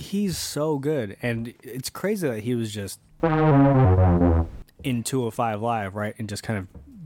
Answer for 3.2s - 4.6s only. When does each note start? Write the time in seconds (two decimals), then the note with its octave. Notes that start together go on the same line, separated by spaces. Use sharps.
3.23 E3
3.28 D#3
3.51 C#3
3.74 C3
3.85 F#2
3.97 F#2
4.08 F2
4.20 F2
4.30 E2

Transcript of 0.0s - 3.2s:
He's so good, and it's crazy that he was just